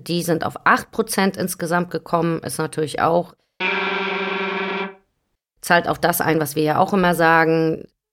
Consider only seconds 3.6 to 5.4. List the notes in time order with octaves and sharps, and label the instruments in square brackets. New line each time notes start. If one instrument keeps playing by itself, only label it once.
[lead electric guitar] F#3 G3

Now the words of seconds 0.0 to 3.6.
Die sind auf 8% insgesamt gekommen. Ist natürlich auch,